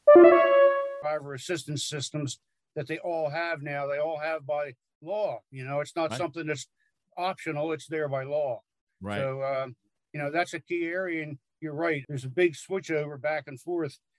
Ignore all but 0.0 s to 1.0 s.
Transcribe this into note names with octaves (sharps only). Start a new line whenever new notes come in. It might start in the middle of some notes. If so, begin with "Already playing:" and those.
D5
F4
E5
C#5